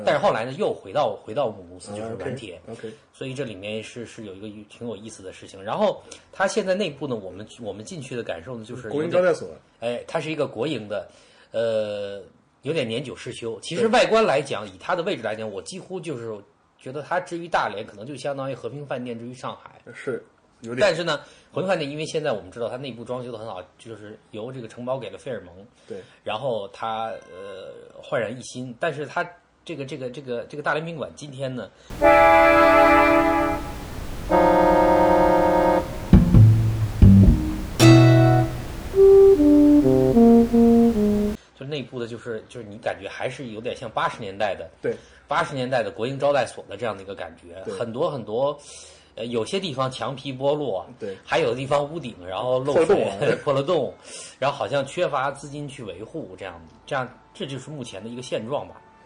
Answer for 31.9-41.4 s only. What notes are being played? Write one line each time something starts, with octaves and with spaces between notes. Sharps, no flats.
D4 E4 G#4
F3 F#3 D#4
F3
A2
G2
D#4
B2 E4 F#4 D5 E5
G4
D4
C3
A#3
A#3
G#3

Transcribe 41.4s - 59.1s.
就内部的就是就是你感觉还是有点像八十年代的对，八十年代的国营招待所的这样的一个感觉，对很多很多。呃，有些地方墙皮剥落，对还有的地方屋顶然后漏洞破了洞，然后好像缺乏资金去维护，这样这样这就是目前的一个现状吧。